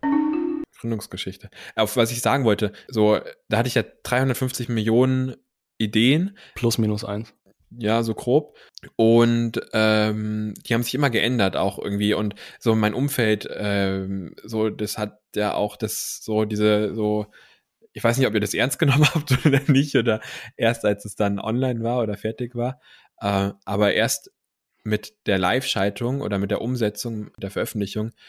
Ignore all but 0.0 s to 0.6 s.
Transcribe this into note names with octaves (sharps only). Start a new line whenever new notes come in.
C#4
D#4
F4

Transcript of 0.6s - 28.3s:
Gründungsgeschichte. Auf was ich sagen wollte, so, da hatte ich ja 350 Millionen Ideen. Plus minus eins. Ja, so grob. Und ähm, die haben sich immer geändert auch irgendwie. Und so mein Umfeld, ähm, so, das hat ja auch das, so diese, so, ich weiß nicht, ob ihr das ernst genommen habt oder nicht, oder erst als es dann online war oder fertig war. Äh, aber erst mit der Live-Schaltung oder mit der Umsetzung der Veröffentlichung